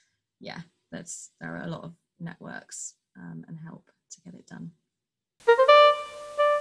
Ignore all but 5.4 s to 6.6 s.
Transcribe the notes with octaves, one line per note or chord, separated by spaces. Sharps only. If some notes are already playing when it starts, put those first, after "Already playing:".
A#4
C5
D5
D5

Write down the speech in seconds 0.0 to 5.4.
yeah, there's, there are a lot of networks um, and help to get it done.